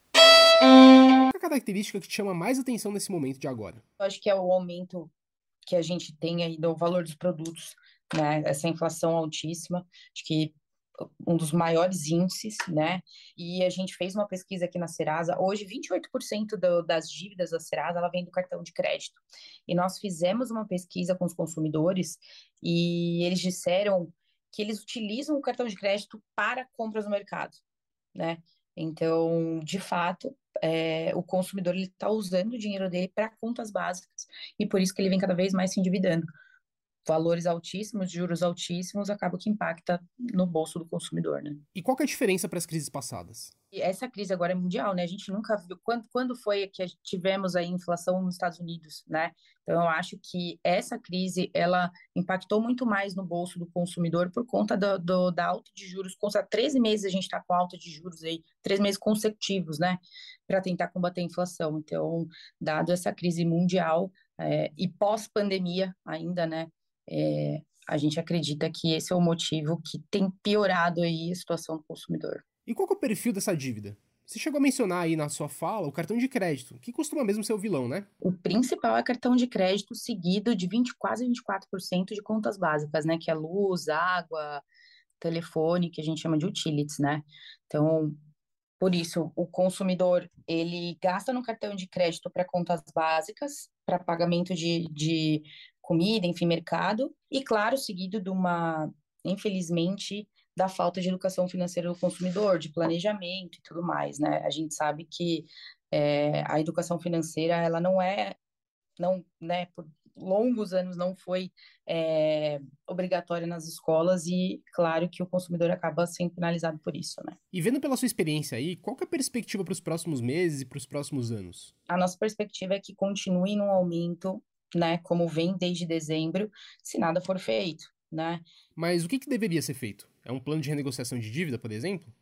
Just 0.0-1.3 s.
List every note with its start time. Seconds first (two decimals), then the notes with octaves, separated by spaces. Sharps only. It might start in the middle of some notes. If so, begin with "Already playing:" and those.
0.14 E5
0.61 C4